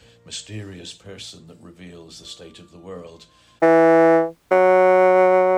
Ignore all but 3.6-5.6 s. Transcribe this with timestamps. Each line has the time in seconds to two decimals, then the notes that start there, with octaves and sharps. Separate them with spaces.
3.62 E3
4.51 F#3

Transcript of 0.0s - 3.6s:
mysterious person that reveals the state of the world.